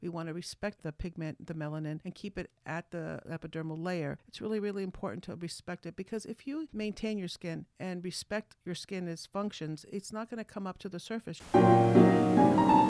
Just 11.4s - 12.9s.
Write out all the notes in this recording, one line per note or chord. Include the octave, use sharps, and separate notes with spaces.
A#2 F#3 A#3 G5
F#3 A#3 D#4
C3 D#3 G3 G#5
A#5
A5